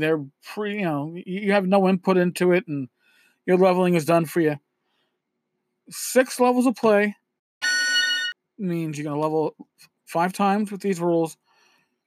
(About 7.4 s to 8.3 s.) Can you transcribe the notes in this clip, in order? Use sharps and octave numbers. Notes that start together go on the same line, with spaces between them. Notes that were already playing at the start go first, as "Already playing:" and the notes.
F#6 A#6